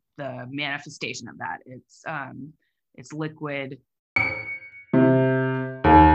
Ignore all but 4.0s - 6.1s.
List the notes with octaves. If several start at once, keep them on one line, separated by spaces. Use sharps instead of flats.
C#7
C3
D#2